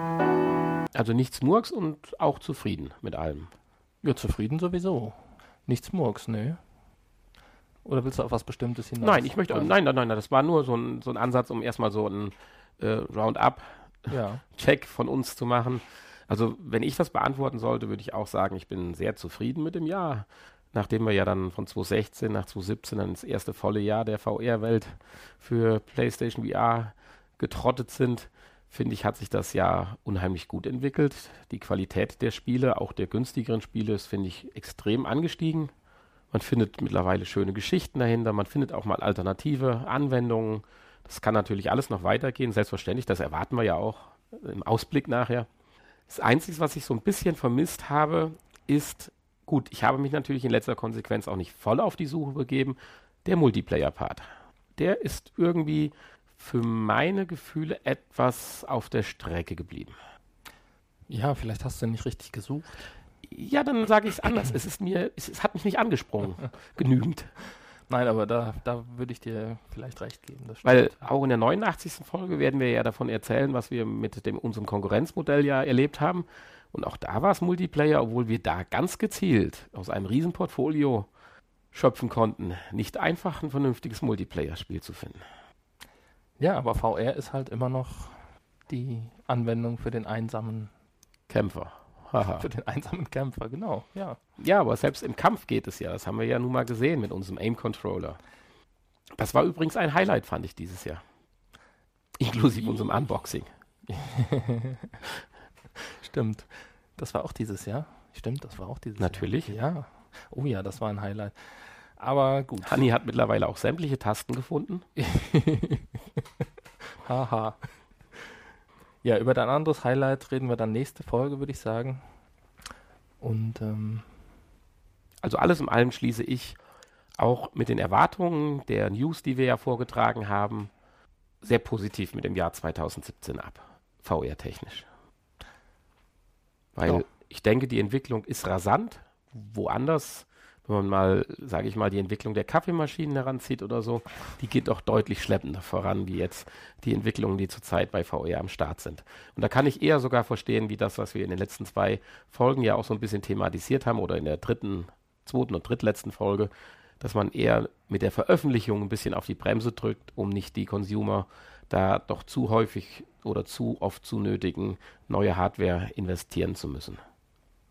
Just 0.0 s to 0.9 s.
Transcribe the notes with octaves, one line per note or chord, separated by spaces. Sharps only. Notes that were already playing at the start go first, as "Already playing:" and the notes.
Already playing: E3
B3 D4 F#4
E3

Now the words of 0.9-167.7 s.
Also nichts Murks und auch zufrieden mit allem. Ja, zufrieden sowieso. Nichts Murks, nö. Oder willst du auf was Bestimmtes hinaus? Nein, ich möchte, Oder- nein, nein, nein, das war nur so ein, so ein Ansatz, um erstmal so ein äh, Roundup Ja. Check von uns zu machen. Also, wenn ich das beantworten sollte, würde ich auch sagen, ich bin sehr zufrieden mit dem Jahr. Nachdem wir ja dann von 2016 nach 2017 dann ins erste volle Jahr der VR-Welt für PlayStation VR getrottet sind, finde ich, hat sich das Jahr unheimlich gut entwickelt. Die Qualität der Spiele, auch der günstigeren Spiele, ist, finde ich, extrem angestiegen. Man findet mittlerweile schöne Geschichten dahinter, man findet auch mal alternative Anwendungen. Das kann natürlich alles noch weitergehen, selbstverständlich, das erwarten wir ja auch im Ausblick nachher. Das Einzige, was ich so ein bisschen vermisst habe, ist, gut, ich habe mich natürlich in letzter Konsequenz auch nicht voll auf die Suche begeben, der Multiplayer-Part. Der ist irgendwie für meine Gefühle etwas auf der Strecke geblieben. Ja, vielleicht hast du nicht richtig gesucht. Ja, dann sage ich es anders. Es ist mir, es, es hat mich nicht angesprungen. Genügend. Nein, aber da, da würde ich dir vielleicht recht geben. Weil auch in der 89. Folge werden wir ja davon erzählen, was wir mit dem, unserem Konkurrenzmodell ja erlebt haben. Und auch da war es Multiplayer, obwohl wir da ganz gezielt aus einem Riesenportfolio schöpfen konnten, nicht einfach ein vernünftiges Multiplayer-Spiel zu finden. Ja, aber VR ist halt immer noch die Anwendung für den einsamen, Kämpfer. Haha. für den einsamen Kämpfer, genau, ja. Ja, aber selbst im Kampf geht es ja. Das haben wir ja nun mal gesehen mit unserem Aim-Controller. Das war übrigens ein Highlight, fand ich dieses Jahr. Inklusive unserem Unboxing. Stimmt. Das war auch dieses Jahr. Stimmt, das war auch dieses Natürlich. Jahr. Ja. Oh ja, das war ein Highlight. Aber gut. Hanni hat mittlerweile auch sämtliche Tasten gefunden. Haha. Ja, über dein anderes Highlight reden wir dann nächste Folge, würde ich sagen. Und ähm, Also alles in allem schließe ich auch mit den Erwartungen der News, die wir ja vorgetragen haben, sehr positiv mit dem Jahr 2017 ab, VR-technisch. Weil Ja. ich denke, die Entwicklung ist rasant. Woanders, wenn man mal, sage ich mal, die Entwicklung der Kaffeemaschinen heranzieht oder so, die geht doch deutlich schleppender voran, wie jetzt die Entwicklungen, die zurzeit bei VR am Start sind. Und da kann ich eher sogar verstehen, wie das, was wir in den letzten zwei Folgen ja auch so ein bisschen thematisiert haben oder in der dritten, zweiten und drittletzten Folge, dass man eher mit der Veröffentlichung ein bisschen auf die Bremse drückt, um nicht die Consumer da doch zu häufig oder zu oft zu nötigen neue Hardware investieren zu müssen.